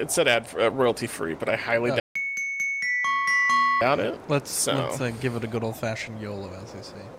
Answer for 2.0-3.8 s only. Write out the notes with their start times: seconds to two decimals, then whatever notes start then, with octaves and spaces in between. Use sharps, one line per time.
2.15 C#7
2.37 C#7
2.60 C#7
2.82 B6
3.04 C#6
3.27 B6
3.50 C#6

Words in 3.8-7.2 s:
doubt it. Let's So- let's uh, give it a good old fashioned YOLO, as they say.